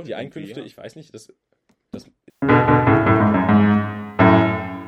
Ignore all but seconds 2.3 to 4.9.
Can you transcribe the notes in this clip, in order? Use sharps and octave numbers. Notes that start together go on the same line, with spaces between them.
C#3
B2 D3
B2 D3
A2 C#3
F#2 A2
G#2
F#2
G#2
F#2 A2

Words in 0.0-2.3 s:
die Einkünfte, irgendwie, ich weiß nicht, das, das,